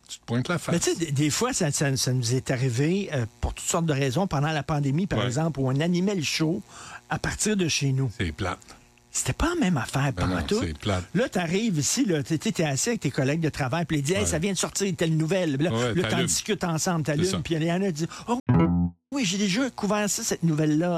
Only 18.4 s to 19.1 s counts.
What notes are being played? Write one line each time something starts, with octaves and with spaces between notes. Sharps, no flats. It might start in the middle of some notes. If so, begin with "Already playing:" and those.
B2
E2
E3
F2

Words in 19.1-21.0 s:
oui, j'ai déjà couvert ça, cette nouvelle-là.